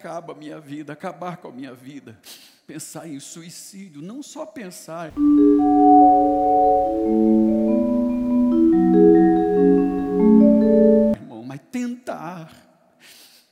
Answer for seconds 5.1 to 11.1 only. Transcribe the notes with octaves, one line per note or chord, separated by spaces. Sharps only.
D4
G#4
F#5
F#5
C#5
A4
C#5
A4
E4
A3
A3
D5
B3
B3
B3
B3
E4
F#3
G#4
F#3
G#4
C#4
C#4
G#4
A3
D5
A4
A4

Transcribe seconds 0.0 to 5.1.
cabo à minha vida, acabar com a minha vida, pensar em suicídio, não só pensar,